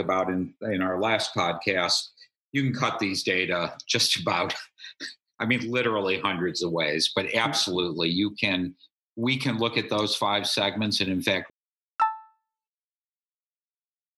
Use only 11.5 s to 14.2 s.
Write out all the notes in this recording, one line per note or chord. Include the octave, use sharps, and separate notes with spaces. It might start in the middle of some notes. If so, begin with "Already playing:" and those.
A5 E6